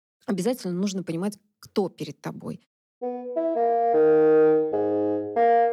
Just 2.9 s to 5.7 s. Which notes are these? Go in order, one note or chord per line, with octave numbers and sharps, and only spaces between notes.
B3
E4
A#3
D#3
G#2
A#3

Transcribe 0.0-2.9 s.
обязательно нужно понимать, кто перед тобой